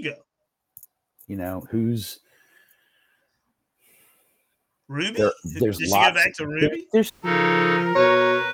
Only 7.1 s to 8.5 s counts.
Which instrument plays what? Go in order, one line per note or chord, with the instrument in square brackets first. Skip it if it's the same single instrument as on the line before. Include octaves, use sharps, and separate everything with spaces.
[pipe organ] C#3 D#4 A4 [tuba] F3 [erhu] A#4
[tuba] B2 [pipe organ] B4 [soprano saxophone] C#5